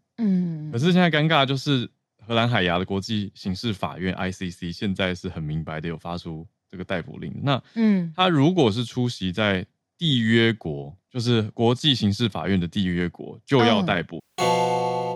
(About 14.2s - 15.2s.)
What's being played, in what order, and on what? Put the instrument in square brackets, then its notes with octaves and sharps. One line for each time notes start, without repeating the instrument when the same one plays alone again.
[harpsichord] B2 F3 F#4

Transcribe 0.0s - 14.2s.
嗯，可是现在尴尬就是。荷兰海牙的国际刑事法院 （ICC） 现在是很明白的，有发出这个逮捕令。那，嗯，他如果是出席在缔约国，就是国际刑事法院的缔约国，就要逮捕。